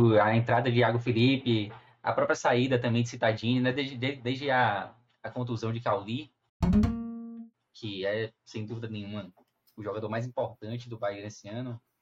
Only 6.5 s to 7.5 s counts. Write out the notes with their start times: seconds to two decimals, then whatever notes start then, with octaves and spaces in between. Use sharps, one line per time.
6.63 F#3
6.73 G#3
6.83 A#3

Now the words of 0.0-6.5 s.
A entrada de Iago Felipe, a própria saída também de Citadini, né? Desde, desde a, a contusão de Cauli,